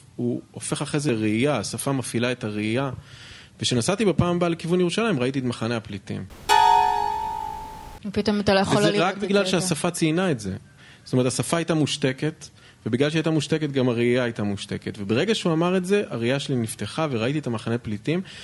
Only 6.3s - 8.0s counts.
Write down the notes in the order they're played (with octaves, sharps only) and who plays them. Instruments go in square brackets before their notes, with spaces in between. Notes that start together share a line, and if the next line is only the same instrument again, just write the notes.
[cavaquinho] G#4 F#5 A5 A#5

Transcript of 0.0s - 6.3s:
הוא הופך אחרי זה ראייה, השפה מפעילה את הראייה. וכשנסעתי בפעם הבאה לכיוון ירושלים, ראיתי את מחנה הפליטים.